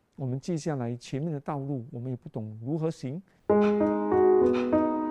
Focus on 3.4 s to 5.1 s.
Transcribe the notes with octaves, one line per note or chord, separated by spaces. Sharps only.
G#3
D#4
F#4
B3
D#4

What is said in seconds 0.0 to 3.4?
我们接下来前面的道路，我们也不懂如何行。